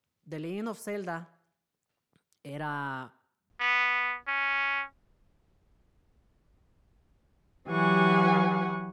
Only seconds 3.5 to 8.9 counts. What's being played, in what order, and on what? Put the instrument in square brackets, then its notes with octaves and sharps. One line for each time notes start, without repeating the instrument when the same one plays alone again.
[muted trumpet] B3
C#4
[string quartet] E3 F#3 G4 F#5 G#5 C#6